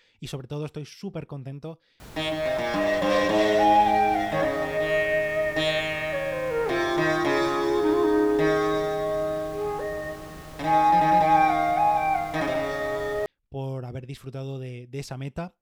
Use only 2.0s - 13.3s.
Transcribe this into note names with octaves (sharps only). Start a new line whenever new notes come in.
D#3
D#3
C3
A#2
G2 D#5
G2 C5
G#2 D#5
G#5
G5
F5
D#3 C#5
C#3 D#5
D#3
D#3
D#3
C#5
C5
A#4
C3 F4
D#3
C#3
D#4
F4
D#4
D#3
G#4
D#5
C#3
D#3 G#5
F3
D#3
F3
D#3 G5
G#5
G5
F5
G#5
G5
F5
D#3 D#5
C#3
C3
C#3